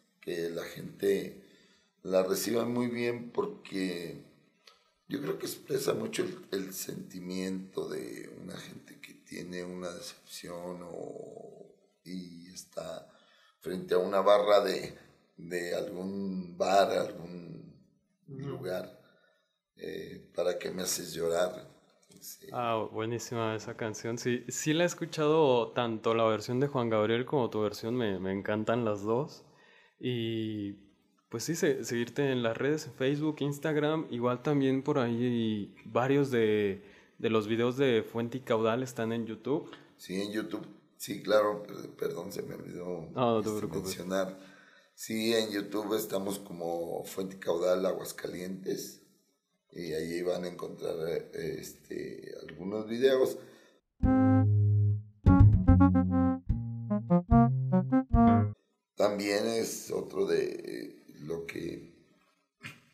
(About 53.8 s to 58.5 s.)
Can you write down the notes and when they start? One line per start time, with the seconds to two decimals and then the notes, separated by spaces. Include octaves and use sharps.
54.03 G#2 C4
55.26 F#2 C#4
55.39 G#2
55.53 F#2
55.68 F#2 C4
55.81 C#4
55.95 C4
56.08 C4
56.49 A#2
56.90 G#3
57.11 F3
57.31 C3 A#3
57.72 F#3
57.92 C4
58.13 A#2 A#3
58.27 G#2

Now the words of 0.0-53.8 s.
que la gente la reciba muy bien porque yo creo que expresa mucho el, el sentimiento de una gente que tiene una decepción o y está frente a una barra de, de algún bar, algún lugar, eh, para que me haces llorar. Ah, buenísima esa canción. Sí, sí la he escuchado tanto la versión de Juan Gabriel como tu versión, me, me encantan las dos. Y pues sí, seguirte en las redes, Facebook, Instagram, igual también por ahí varios de, de los videos de Fuente y Caudal están en YouTube. Sí, en YouTube Sí, claro, perdón, se me olvidó este, mencionar. Sí, en YouTube estamos como Fuente Caudal Aguascalientes y ahí van a encontrar este, algunos videos.